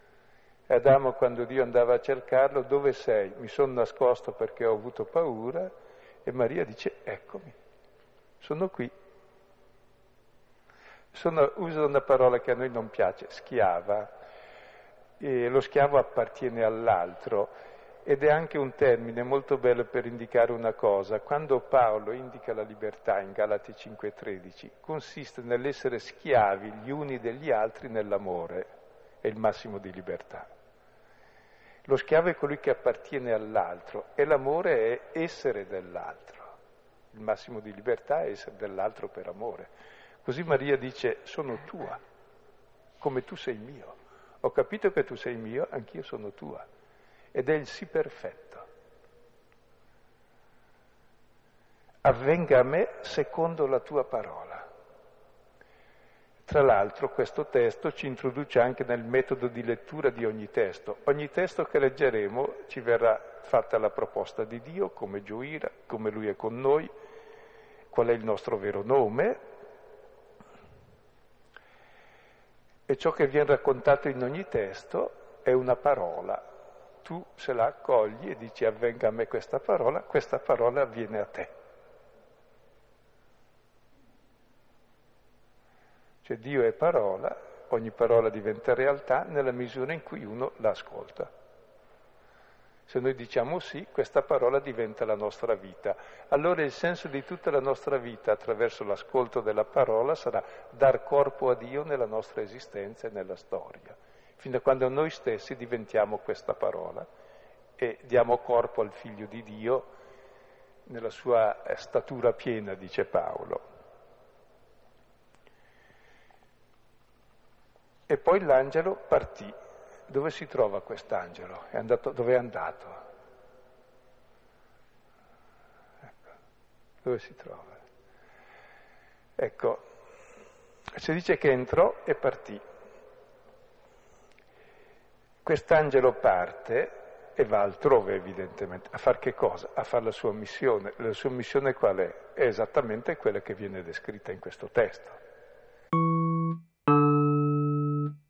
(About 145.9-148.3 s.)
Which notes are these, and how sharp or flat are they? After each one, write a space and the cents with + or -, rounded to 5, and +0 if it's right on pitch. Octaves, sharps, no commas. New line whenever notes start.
E3 +0 C#6 +0
D3 +0 E6 -30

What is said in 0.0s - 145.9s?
Adamo, quando Dio andava a cercarlo, dove sei? Mi sono nascosto perché ho avuto paura. E Maria dice, eccomi, sono qui. Sono, usa una parola che a noi non piace, schiava. E lo schiavo appartiene all'altro ed è anche un termine molto bello per indicare una cosa. Quando Paolo indica la libertà in Galati 5:13, consiste nell'essere schiavi gli uni degli altri nell'amore, è il massimo di libertà. Lo schiavo è colui che appartiene all'altro e l'amore è essere dell'altro. Il massimo di libertà è essere dell'altro per amore. Così Maria dice sono tua, come tu sei mio. Ho capito che tu sei mio, anch'io sono tua ed è il sì perfetto. Avvenga a me secondo la tua parola. Tra l'altro questo testo ci introduce anche nel metodo di lettura di ogni testo. Ogni testo che leggeremo ci verrà fatta la proposta di Dio, come gioire, come Lui è con noi, qual è il nostro vero nome, e ciò che viene raccontato in ogni testo è una parola tu se la accogli e dici avvenga a me questa parola, questa parola avviene a te. Cioè Dio è parola, ogni parola diventa realtà nella misura in cui uno l'ascolta. Se noi diciamo sì, questa parola diventa la nostra vita. Allora il senso di tutta la nostra vita attraverso l'ascolto della parola sarà dar corpo a Dio nella nostra esistenza e nella storia fino a quando noi stessi diventiamo questa parola e diamo corpo al figlio di Dio nella sua eh, statura piena, dice Paolo. E poi l'angelo partì. Dove si trova quest'angelo? È andato, dove è andato? Ecco. Dove si trova? Ecco, si dice che entrò e partì. Quest'angelo parte e va altrove evidentemente, a fare che cosa? A fare la sua missione. La sua missione qual è? È esattamente quella che viene descritta in questo testo.